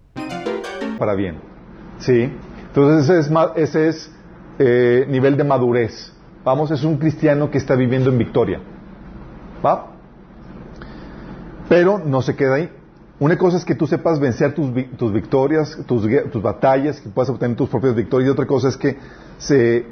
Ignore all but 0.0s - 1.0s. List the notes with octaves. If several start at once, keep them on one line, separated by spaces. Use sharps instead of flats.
C3 C4 D#4 D#7
F3 D5 F5 F#5
A3 E4 F4 G4 A#4 B4
G3 C#5 F#5 D6 G6
A3 C#4 A4 A#4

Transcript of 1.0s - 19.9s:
para bien. ¿Sí? Entonces ese es, ese es eh, nivel de madurez. Vamos, es un cristiano que está viviendo en victoria. ¿Va? Pero no se queda ahí. Una cosa es que tú sepas vencer tus, victorias, tus, batallas, que puedas obtener tus propias victorias, y otra cosa es que, se,